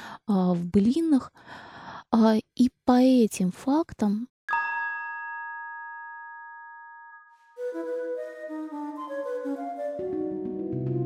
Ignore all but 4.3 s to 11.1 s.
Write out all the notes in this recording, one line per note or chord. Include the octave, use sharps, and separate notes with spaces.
A#5 D#6 G#6
B4
E4
B4
D#5
D#4
D4
C6
C#5
B4
C#4
F5
D5
F#4
D#4
G3
B3
E4
C3
F4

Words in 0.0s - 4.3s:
в былинах. А, и по этим фактам,